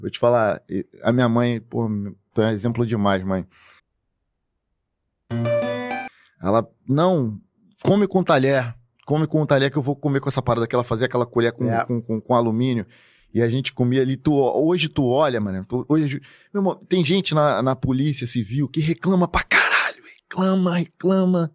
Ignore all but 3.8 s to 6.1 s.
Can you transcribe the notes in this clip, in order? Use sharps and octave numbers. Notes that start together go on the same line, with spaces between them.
A#2
D5
B3
G5